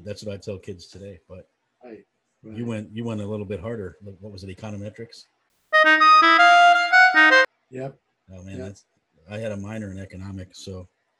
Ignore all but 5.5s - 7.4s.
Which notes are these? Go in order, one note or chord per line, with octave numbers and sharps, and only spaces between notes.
D#5
D#4
D#6
E4
F5
F5
F#5
D#4
C5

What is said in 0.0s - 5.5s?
That's what I tell kids today. But right, right. you went, you went a little bit harder. What was it? Econometrics.